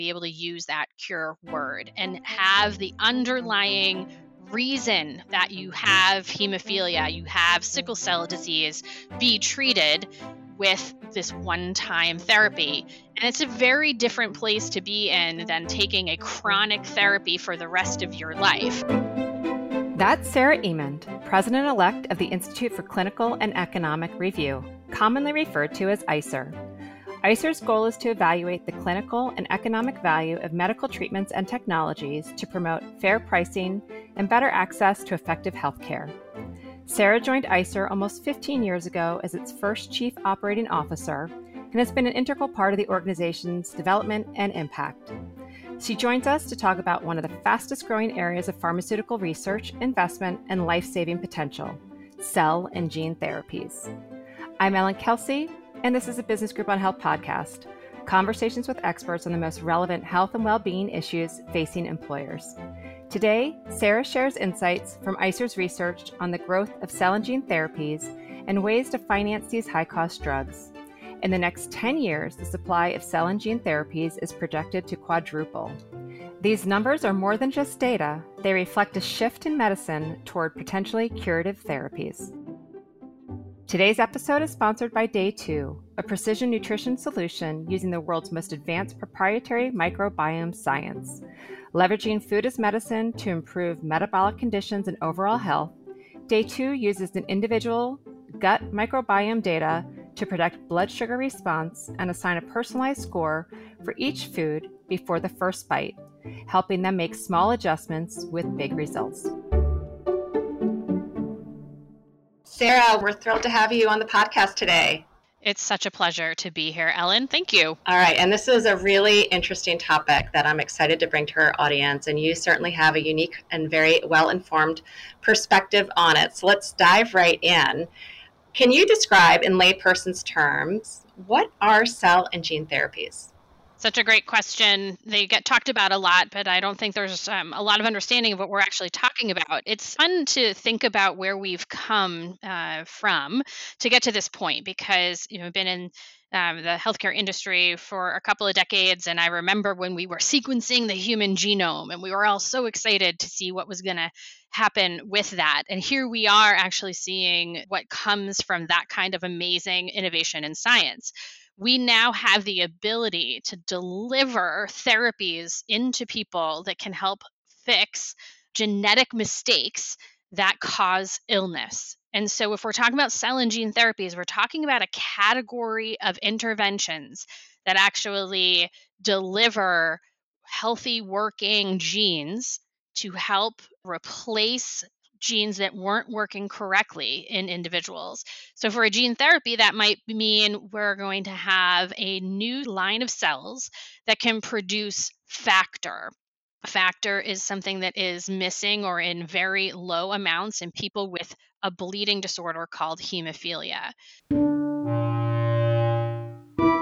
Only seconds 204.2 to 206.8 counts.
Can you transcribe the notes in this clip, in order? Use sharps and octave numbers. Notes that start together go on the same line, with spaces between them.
D4
A#2
E4 B5 D6